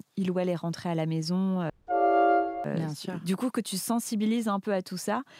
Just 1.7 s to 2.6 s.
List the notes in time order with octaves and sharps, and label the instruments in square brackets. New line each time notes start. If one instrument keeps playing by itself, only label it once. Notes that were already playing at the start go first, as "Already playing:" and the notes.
[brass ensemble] E4 G4 A4 C#5 D5 F5